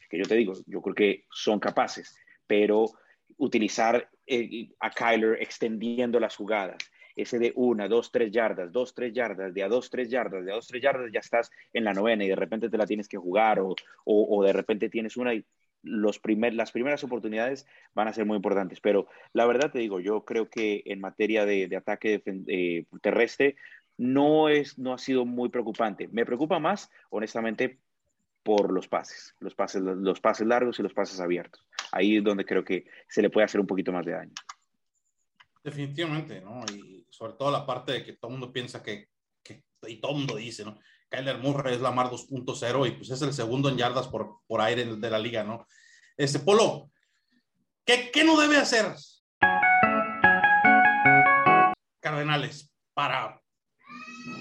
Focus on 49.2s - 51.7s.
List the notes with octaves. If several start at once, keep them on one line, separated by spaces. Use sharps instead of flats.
F#3 G#5
F#5
A3 C#4 E5
F#3 G#5
G#5
A3 C#4 F#5
G#5
C#3 F#5
C#5
E3 G#3 C#4 F#4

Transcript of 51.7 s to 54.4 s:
Cardenales para...